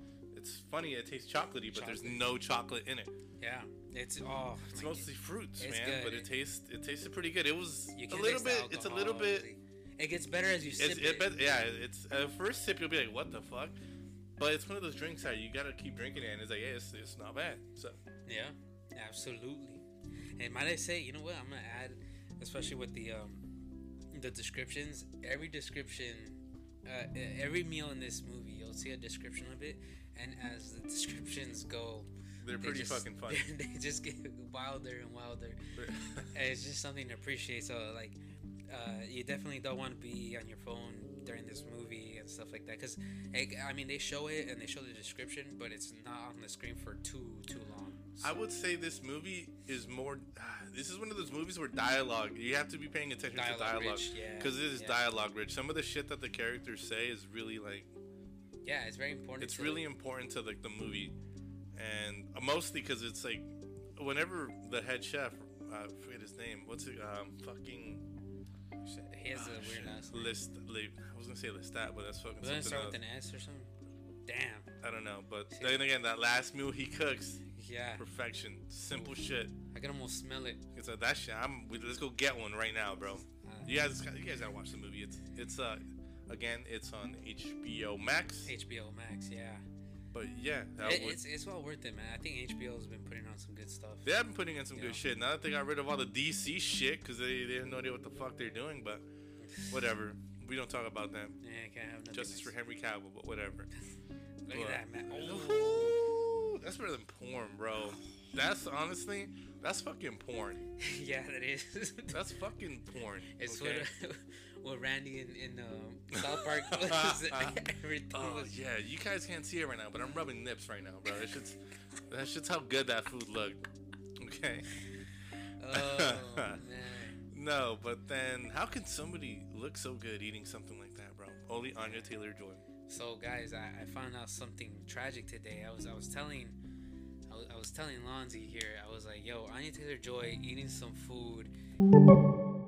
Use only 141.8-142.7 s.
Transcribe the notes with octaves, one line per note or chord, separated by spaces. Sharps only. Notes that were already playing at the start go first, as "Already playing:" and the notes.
Already playing: G3
D3 A4
C#5